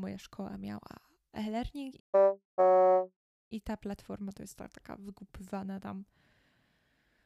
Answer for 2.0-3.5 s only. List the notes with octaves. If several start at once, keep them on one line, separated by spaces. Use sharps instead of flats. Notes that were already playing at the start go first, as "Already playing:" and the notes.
G3
F#3